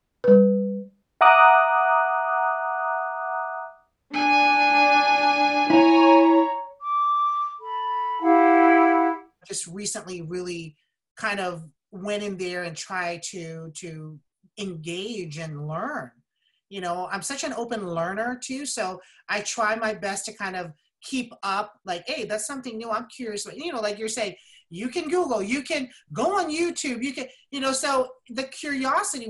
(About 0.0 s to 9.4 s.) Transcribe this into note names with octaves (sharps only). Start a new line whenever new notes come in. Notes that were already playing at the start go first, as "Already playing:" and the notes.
G3 B4
E5 F#5 A#5 D6 D#6 F#6
D4 G#5
E4 C#5 A#5
D6
A4 B5
E4 G4 F5 F#5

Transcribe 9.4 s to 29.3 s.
i've just recently really kind of went in there and tried to to engage and learn. You know i'm such an open learner too so i try my best to kind of keep up like hey that's something new. I'm curious you know like you're saying you can google you can go on youtube you can you know so the curiosity